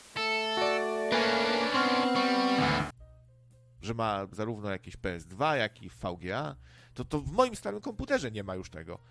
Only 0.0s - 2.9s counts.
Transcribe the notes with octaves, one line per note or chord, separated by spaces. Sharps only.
A3 A4
F#4 D5
A#3 C#4 D4 B4 G#5
B3 C4 C6 C#6 F6
G3 C#6
G#1 D2 D3 E3